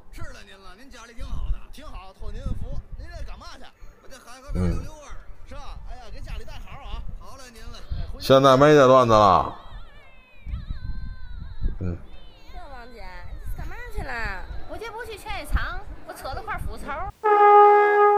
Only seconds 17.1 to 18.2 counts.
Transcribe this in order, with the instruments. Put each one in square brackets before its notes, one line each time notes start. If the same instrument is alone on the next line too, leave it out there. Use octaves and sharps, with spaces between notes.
[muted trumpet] G#4